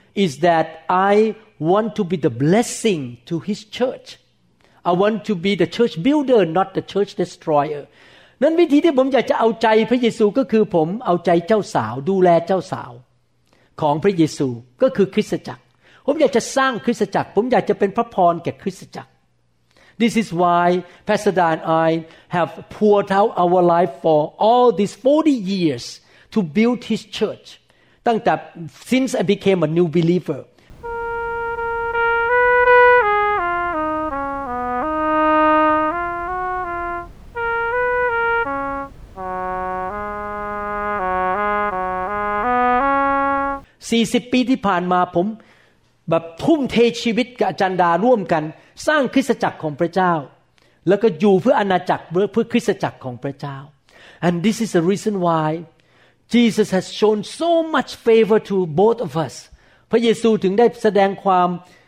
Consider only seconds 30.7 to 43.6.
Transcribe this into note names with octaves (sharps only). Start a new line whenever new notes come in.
A#4
A#4
A#4
B4
B4
G#4
F4
D#4
C#4
B3
D#4
F4
F#4
F4
A#4
B4
A#4
C#4
F#3
G#3
F#3
G#3
F#3
G#3
B3
C#4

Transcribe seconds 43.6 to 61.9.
40ปีที่ผ่านมาผม แบบทุ่มเทชีวิตกับอาจารย์ดาร่วมกันสร้างคริสตจักรของพระเจ้าแล้วก็อยู่เพื่ออาณาจักรเพื่อคริสตจักรของพระเจ้า and this is the reason why Jesus has shown so much favor to both of us พระเยซูถึงได้แสดงความ